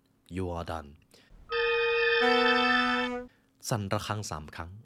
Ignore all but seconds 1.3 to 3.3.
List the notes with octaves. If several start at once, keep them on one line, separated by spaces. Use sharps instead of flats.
A#4 A5 D#6 G6 A6
B3 E6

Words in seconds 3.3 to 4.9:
สั่นระฆังสามครั้ง